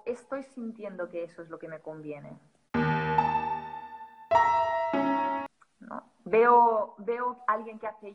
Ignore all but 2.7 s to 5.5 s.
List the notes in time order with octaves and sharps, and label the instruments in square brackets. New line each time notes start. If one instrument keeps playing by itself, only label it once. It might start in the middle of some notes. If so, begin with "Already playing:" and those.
[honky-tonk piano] D#2
A5
[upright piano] E5 A#5
[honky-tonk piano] C#4